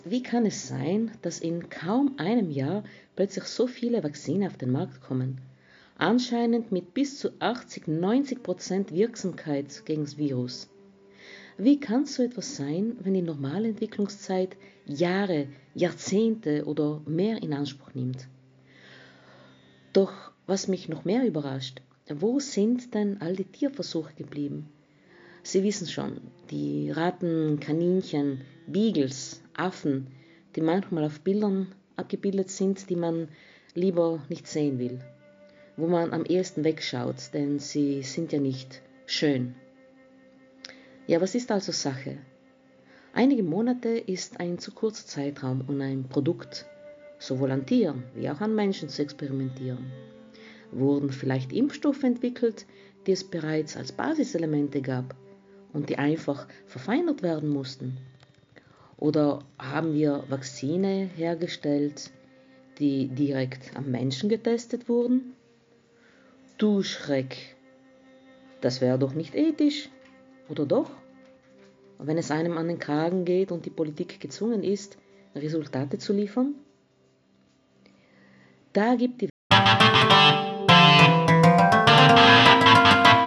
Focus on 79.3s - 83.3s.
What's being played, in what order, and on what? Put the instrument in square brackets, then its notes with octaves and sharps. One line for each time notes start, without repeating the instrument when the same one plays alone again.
[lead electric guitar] A2 [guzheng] G3
[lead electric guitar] A2
[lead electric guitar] A#2 [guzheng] A3
[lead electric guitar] C3
[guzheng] A3
[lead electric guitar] D3 [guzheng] G3
[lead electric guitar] D3 [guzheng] F3
[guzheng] E3
E3
F3
G3
A3
[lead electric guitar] D3 [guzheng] A#3
[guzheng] C4
A#3
[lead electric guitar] G2
A2
A#2
[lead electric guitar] C3 [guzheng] E4
[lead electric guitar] A2 [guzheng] E4
[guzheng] F4
[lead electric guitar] G2
[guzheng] F4
[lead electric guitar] A2 [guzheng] E4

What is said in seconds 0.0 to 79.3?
wie kann es sein, dass in kaum einem Jahr plötzlich so viele Vakzine auf den Markt kommen? Anscheinend mit bis zu 80, 90 Prozent Wirksamkeit gegen das Virus. Wie kann so etwas sein, wenn die normale Entwicklungszeit Jahre, Jahrzehnte oder mehr in Anspruch nimmt? Doch was mich noch mehr überrascht, wo sind denn all die Tierversuche geblieben? Sie wissen schon, die Ratten, Kaninchen, Beagles, Affen, die manchmal auf Bildern abgebildet sind, die man lieber nicht sehen will, wo man am ehesten wegschaut, denn sie sind ja nicht schön. Ja, was ist also Sache? Einige Monate ist ein zu kurzer Zeitraum, um ein Produkt sowohl an Tieren wie auch an Menschen zu experimentieren. Wurden vielleicht Impfstoffe entwickelt, die es bereits als Basiselemente gab und die einfach verfeinert werden mussten? Oder haben wir Vakzine hergestellt, die direkt am Menschen getestet wurden? Du Schreck, das wäre doch nicht ethisch. Oder doch? wenn es einem an den Kragen geht und die Politik gezwungen ist, Resultate zu liefern? Da gibt die